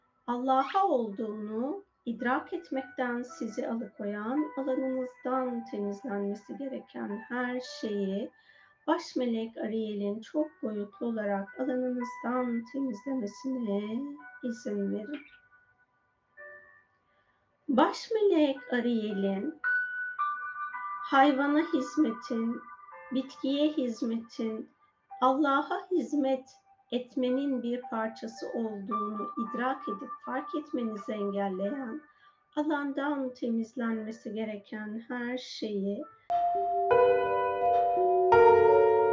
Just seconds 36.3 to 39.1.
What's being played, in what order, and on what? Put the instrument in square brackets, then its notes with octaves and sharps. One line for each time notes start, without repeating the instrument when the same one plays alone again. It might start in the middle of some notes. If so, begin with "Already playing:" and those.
Already playing: [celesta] F5
G4
[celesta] A#4 [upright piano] B4
[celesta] D5
F5
F#4
[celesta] A4 [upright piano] A#4
[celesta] C#5